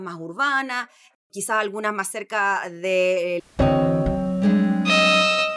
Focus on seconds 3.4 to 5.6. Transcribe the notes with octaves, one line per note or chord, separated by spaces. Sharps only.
D3 E3 C4 F#4 C#5 D#5 G5
F#3
G3 G#3 D4
D#5 E6